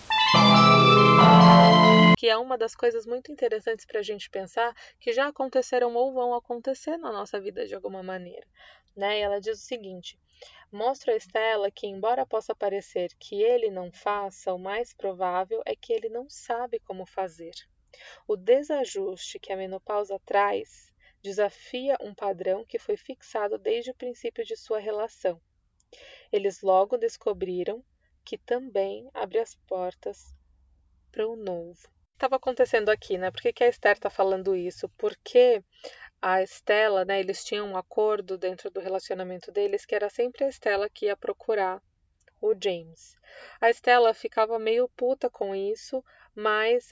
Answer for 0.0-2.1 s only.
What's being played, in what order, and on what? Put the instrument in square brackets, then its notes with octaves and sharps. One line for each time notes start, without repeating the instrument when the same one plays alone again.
[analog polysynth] A5
B5
C6
C3 E3 G#3 D6
E6
D6
C6
D3 F3 A3 B5
C6
C6
B5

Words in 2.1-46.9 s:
que é uma das coisas muito interessantes para a gente pensar que já aconteceram ou vão acontecer na nossa vida de alguma maneira. Né? E ela diz o seguinte: mostra a Estela que, embora possa parecer que ele não faça, o mais provável é que ele não sabe como fazer. O desajuste que a menopausa traz desafia um padrão que foi fixado desde o princípio de sua relação. Eles logo descobriram que também abre as portas para o novo. Estava acontecendo aqui, né? Por que, que a Esther está falando isso? Porque a Estela, né? Eles tinham um acordo dentro do relacionamento deles que era sempre a Estela que ia procurar o James. A Estela ficava meio puta com isso, mas